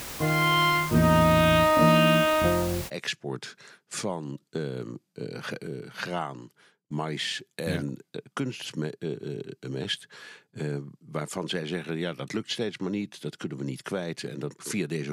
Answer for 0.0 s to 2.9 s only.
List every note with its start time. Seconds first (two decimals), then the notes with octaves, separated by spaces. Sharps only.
0.20 D#3 F4 C6
0.91 A1 E2 A#2 D#4
1.77 E3 A#3 D4
2.41 F1 F3